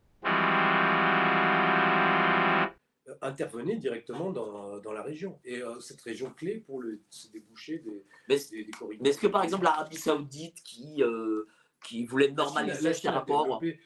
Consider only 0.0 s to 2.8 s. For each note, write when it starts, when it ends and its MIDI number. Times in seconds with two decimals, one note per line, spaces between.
0.24 2.64 52
0.24 2.64 53
0.24 2.64 55
0.24 2.64 56
0.24 2.64 60
0.24 2.64 66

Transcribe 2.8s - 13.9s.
euh, intervenait directement dans, dans, la région. Et euh, cette région clé pour le, se déboucher des, mais, des, corridors. Mais est-ce que, par exemple, l'Arabie Saoudite, qui, qui voulait normaliser ses rapports.